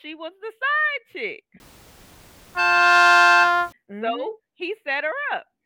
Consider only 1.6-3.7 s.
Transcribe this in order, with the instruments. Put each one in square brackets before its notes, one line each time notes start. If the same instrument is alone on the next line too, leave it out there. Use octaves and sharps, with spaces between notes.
[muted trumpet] F4 [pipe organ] A5 G6